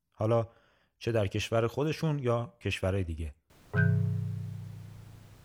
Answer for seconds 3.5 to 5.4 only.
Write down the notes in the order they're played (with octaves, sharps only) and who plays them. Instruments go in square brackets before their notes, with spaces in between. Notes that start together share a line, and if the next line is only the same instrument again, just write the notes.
[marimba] G#2 C3 E3 F#6 G6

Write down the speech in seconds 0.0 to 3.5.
حالا چه در کشور خودشون یا کشورهای دیگه.